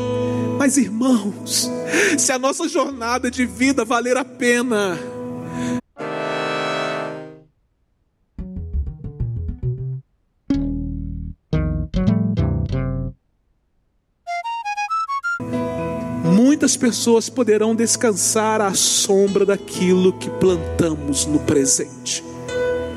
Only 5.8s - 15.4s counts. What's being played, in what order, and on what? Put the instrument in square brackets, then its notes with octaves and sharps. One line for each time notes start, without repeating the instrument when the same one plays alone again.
[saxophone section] C3 D#3 [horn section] A3 A#3 D4 [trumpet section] E5 F#5
[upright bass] F#3
E2
D2
D#3
D3
A#2
E2
B3
B2
C3
[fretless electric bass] D#1 C#4
A#1 E2 D#3
G1 F#3
A2 F3 G3 A3
D2 G2 C3 E3
F#1 C3
[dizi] F5
A#5
G#5
G#5
E6
C#6
F6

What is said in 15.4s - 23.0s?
muitas pessoas poderão descansar à sombra daquilo que plantamos no presente.